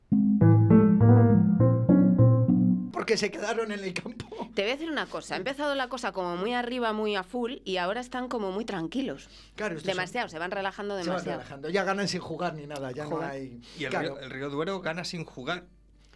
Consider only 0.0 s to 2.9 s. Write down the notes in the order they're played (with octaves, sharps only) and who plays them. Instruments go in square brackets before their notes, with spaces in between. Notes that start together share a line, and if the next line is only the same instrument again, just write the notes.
[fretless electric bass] G#3 C4
[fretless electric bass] A2 [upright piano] E3
[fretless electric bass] F3 [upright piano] A3
[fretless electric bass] G#3
[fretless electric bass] A2 [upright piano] A#3
[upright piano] B3
A#3
[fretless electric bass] F3 G#3
[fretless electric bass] A#2 [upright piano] C4
[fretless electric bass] F#3 B3 D4 [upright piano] C#4
[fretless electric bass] A#2 [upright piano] C4
[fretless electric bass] F#3 B3 D4